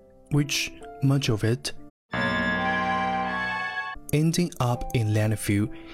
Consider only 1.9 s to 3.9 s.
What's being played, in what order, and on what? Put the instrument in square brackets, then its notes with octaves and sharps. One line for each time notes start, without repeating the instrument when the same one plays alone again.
[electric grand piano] B1 [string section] G2 A#3 A6 [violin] C#5 C6 [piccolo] G#6
[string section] B4 G5 B5 [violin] C6
[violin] F#5 [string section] A5 C#6 [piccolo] G#6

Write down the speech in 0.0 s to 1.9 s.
which much of it